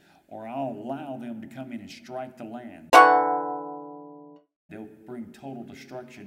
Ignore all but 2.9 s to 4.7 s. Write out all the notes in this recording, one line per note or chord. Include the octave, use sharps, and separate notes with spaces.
D3 E3 F#5 C#6